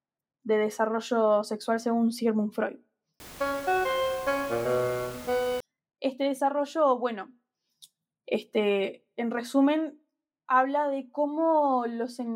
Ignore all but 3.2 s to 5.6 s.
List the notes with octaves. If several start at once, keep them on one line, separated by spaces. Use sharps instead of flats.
C#4
F#4
C5
C#4
A#2
B2
B3